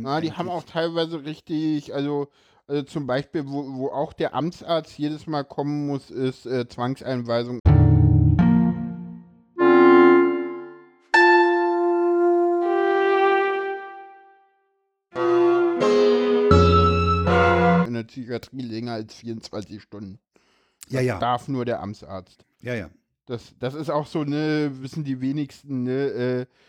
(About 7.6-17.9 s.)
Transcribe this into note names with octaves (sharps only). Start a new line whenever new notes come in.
E2 A2 D3 D#3
F3 G#3 A#3
D3 C4 C#4 F4
F4 A5
G4
B2 F4
G#3 B3 C4 C5
F2 C#4 E6
A#2 F3 F#3 B4 F5